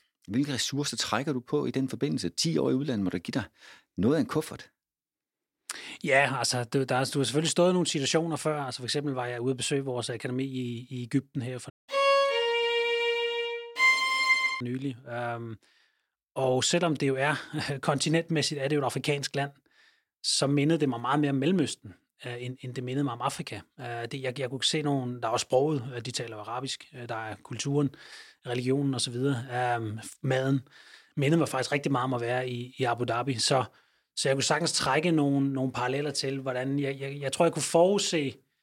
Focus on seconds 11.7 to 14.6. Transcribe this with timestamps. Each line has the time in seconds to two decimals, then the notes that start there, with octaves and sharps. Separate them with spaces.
11.89 C#5
12.31 A#4
13.77 C6